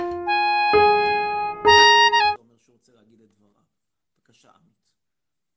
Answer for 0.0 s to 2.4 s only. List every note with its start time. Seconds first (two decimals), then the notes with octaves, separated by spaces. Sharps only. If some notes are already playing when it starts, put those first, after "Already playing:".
Already playing: F4
0.26 G#5
0.73 G#4
1.65 G#4 A#5
2.11 A#5
2.20 G#5